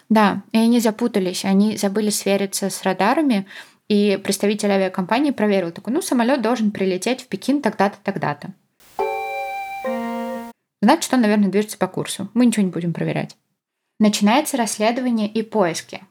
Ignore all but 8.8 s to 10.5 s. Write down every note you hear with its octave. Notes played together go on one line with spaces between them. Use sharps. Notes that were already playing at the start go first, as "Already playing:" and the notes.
G4 A4 C#5 G5
A#3 C5 A#6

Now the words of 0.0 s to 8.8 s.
Да, и они запутались, они забыли свериться с радарами, и представитель авиакомпании проверил, такой, ну, самолет должен прилететь в Пекин тогда-то, тогда-то.